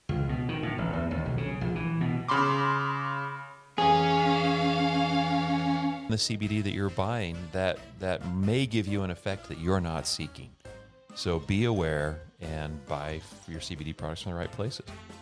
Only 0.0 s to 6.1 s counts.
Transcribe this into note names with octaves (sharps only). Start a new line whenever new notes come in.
C#2
B2
D#3
A2
A1
E2
D#2
B1
C#3
A#1
E3
B2
C#3 B5 C6 D6
F2 E3 C#4 G#4 F5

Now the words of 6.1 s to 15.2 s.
the CBD that you're buying that that may give you an effect that you're not seeking. So be aware and buy your CBD products from the right places.